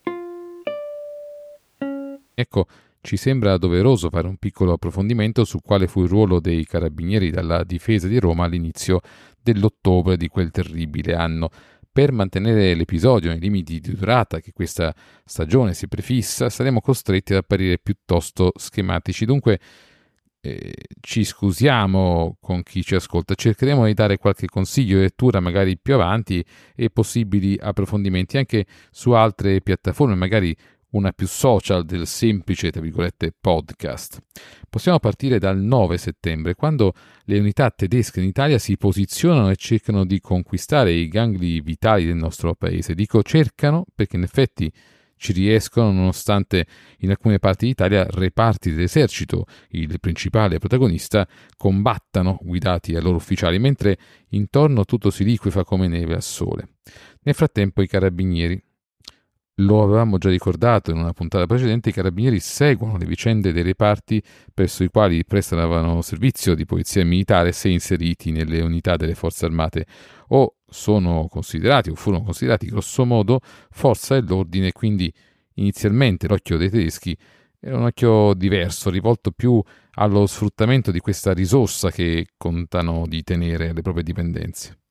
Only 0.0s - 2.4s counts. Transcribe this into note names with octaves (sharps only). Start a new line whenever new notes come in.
F4
D5
C#4